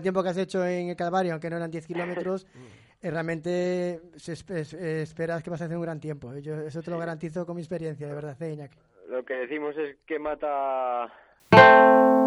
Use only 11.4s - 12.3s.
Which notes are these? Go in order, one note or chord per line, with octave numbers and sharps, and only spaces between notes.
A3 C4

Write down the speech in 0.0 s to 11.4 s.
tiempo que has hecho en el Calvario, aunque no eran 10 kilómetros, eh, realmente se espe- es- eh, esperas que vas a hacer un gran tiempo. Yo eso te lo garantizo con mi experiencia, de verdad, ¿eh, Iñaki? Lo que decimos es que mata,